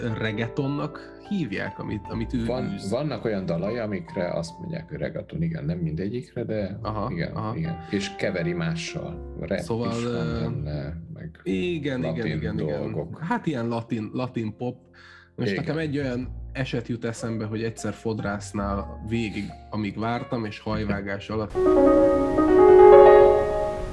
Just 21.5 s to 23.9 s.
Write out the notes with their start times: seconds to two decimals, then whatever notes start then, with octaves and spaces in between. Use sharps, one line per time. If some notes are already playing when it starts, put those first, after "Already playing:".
21.55 F#4
21.66 D#4
21.76 C#4
21.86 D#4
21.96 C#4
22.38 D#4
22.48 F#4
22.58 G#4
22.68 F#4
22.79 G#4
22.92 C#5
23.06 D#5